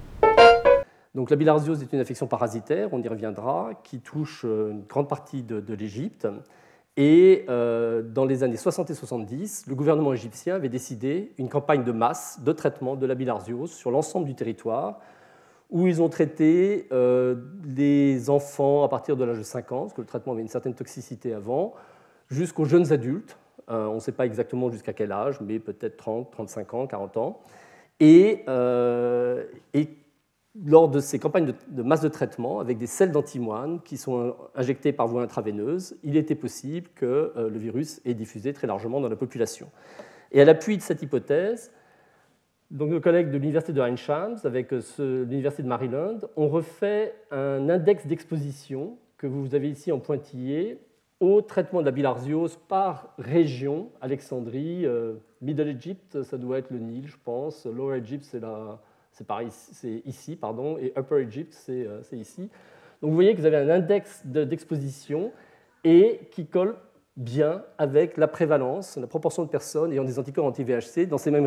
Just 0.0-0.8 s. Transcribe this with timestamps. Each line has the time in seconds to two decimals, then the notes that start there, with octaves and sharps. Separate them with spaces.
0.23 A4
0.37 A#4 C5 F5
0.65 B4 C#5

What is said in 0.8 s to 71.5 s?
Donc, la bilharziose est une infection parasitaire, on y reviendra, qui touche euh, une grande partie de, l'Égypte. Et euh, dans les années 60 et 70, le gouvernement égyptien avait décidé une campagne de masse de traitement de la bilharziose sur l'ensemble du territoire, où ils ont traité les enfants à partir de l'âge de 5 ans, parce que le traitement avait une certaine toxicité avant, jusqu'aux jeunes adultes, on ne sait pas exactement jusqu'à quel âge, mais peut-être 30, 35 ans, 40 ans. Euh, et, lors de ces campagnes de, masse de traitement, avec des sels d'antimoine qui sont injectés par voie intraveineuse, il était possible que euh, le virus ait diffusé très largement dans la population. Et à l'appui de cette hypothèse, donc nos collègues de l'université de Heinshams, avec l'université de Maryland, ont refait un index d'exposition que vous avez ici en pointillé au traitement de la bilharziose par région, Alexandrie, euh, Middle Egypt, ça doit être le Nil, je pense, Lower Egypt, c'est, c'est ici, pardon, et Upper Egypt, c'est, euh, ici. Donc vous voyez que vous avez un index d'exposition et qui colle bien avec la prévalence, la proportion de personnes ayant des anticorps anti-VHC dans ces mêmes